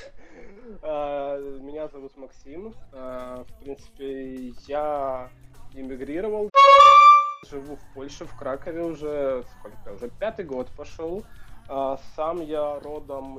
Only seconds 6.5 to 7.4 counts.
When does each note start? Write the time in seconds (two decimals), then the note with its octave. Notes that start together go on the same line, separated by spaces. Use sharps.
6.56 C#5
6.67 C#5
6.79 D6